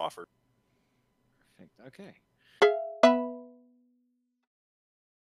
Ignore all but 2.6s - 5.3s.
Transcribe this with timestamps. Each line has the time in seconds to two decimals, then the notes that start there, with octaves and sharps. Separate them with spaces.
2.62 G#4 E5 F5
3.03 B3 B4 E5